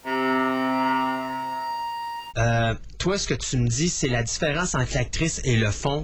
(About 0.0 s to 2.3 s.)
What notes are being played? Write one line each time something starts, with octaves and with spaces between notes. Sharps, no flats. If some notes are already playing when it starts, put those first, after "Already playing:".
C3 A#5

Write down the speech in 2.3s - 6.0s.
Euh, toi, ce que tu me dis, c'est la différence entre l'actrice et le fond